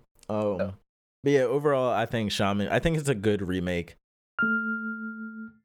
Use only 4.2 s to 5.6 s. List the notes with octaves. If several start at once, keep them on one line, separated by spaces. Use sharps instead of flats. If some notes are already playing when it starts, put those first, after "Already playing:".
A3 F6